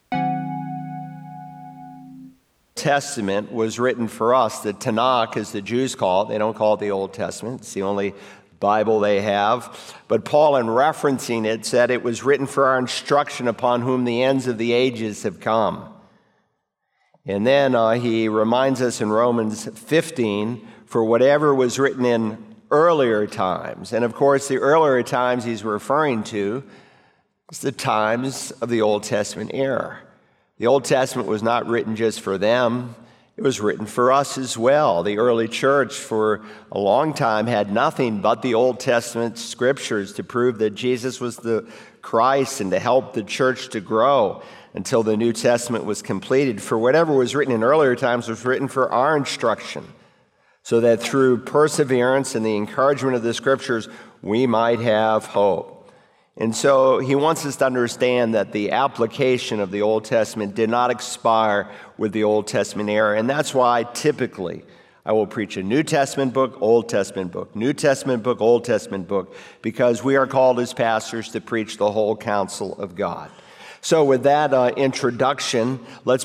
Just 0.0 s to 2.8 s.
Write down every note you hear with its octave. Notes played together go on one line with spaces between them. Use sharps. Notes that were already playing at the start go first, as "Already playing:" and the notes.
D#3 F#3 C4 F#5 G#5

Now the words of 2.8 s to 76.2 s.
Testament was written for us. The Tanakh, as the Jews call it, they don't call it the Old Testament, it's the only Bible they have. But Paul, in referencing it, said it was written for our instruction upon whom the ends of the ages have come. And then uh, he reminds us in Romans 15 for whatever was written in earlier times. And of course, the earlier times he's referring to it's the times of the Old Testament era. The Old Testament was not written just for them, it was written for us as well. The early church, for a long time, had nothing but the Old Testament scriptures to prove that Jesus was the Christ and to help the church to grow until the New Testament was completed. For whatever was written in earlier times was written for our instruction, so that through perseverance and the encouragement of the scriptures, we might have hope. And so he wants us to understand that the application of the Old Testament did not expire with the Old Testament era. And that's why typically I will preach a New Testament book, Old Testament book, New Testament book, Old Testament book, because we are called as pastors to preach the whole counsel of God. So, with that uh, introduction, let's